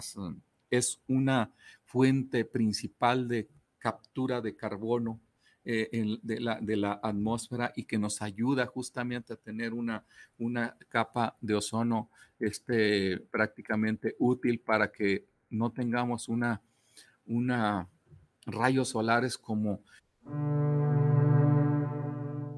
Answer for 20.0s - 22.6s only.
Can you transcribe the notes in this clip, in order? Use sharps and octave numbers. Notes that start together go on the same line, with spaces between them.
B2 D3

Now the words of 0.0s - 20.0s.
es una fuente principal de captura de carbono eh, en, de, la, de, la, atmósfera y que nos ayuda justamente a tener una, una capa de ozono este, prácticamente útil para que no tengamos una, una rayos solares como